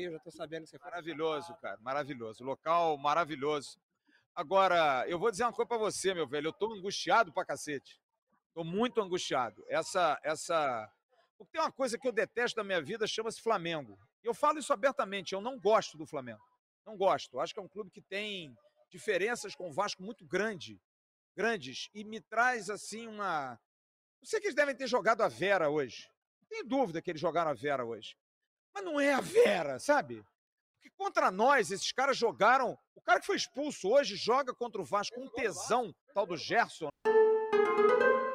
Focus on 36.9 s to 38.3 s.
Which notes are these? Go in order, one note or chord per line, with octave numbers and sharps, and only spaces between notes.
A4
G#4
F4
G#4
B4
C5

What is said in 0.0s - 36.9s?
Eu já estou sabendo que você foi. Maravilhoso, cara. Maravilhoso. Local maravilhoso. Agora, eu vou dizer uma coisa para você, meu velho. Eu estou angustiado pra cacete. Estou muito angustiado. Essa, essa porque tem uma coisa que eu detesto da minha vida, chama-se Flamengo. E eu falo isso abertamente, eu não gosto do Flamengo. Não gosto. Acho que é um clube que tem diferenças com o Vasco muito grande, grandes, e me traz assim uma. Eu sei que eles devem ter jogado a Vera hoje. Não tenho dúvida que eles jogaram a Vera hoje. Mas não é a Vera, sabe? Porque contra nós, esses caras jogaram. O cara que foi expulso hoje joga contra o Vasco com tesão, tal do Gerson,